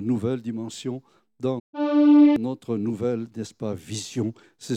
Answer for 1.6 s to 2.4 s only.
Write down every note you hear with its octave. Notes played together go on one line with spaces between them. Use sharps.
D4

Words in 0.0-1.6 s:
nouvelle dimension, dans